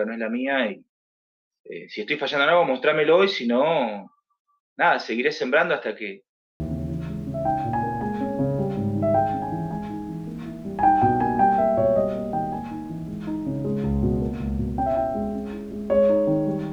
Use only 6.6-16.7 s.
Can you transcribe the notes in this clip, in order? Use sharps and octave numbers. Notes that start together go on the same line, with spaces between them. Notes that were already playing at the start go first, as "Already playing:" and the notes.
Already playing: D#2 E3
C#3
E3
G#3
C#3
E5
D#4 G5
A#2
G#5
A#3
G#3 G#5
C#4
C#3
G3
G#2
D#3
E5
G#3 G5
C#4
G#5
E3
G#3 G#5
D#4
E3
A#3
E4
G3
G#5
D#4 G5
B2 G5
A#3 G#5
G3 G5
A#3 E5
B2 C#5
G3 D#5
A#3
D#3 G5
A#3 G#5
D#4
E3
G#3
D#4
C#3
G#3
C#2
B2
A#3
C#2
B2
C#4 G5
E5
E4 G5
G#3
C#4
E4
G#3
G#3 C#5
D#4
D#3
G3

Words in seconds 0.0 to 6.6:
no es la mía, y eh, si estoy fallando en algo, mostrámelo hoy, si no, nada, seguiré sembrando hasta que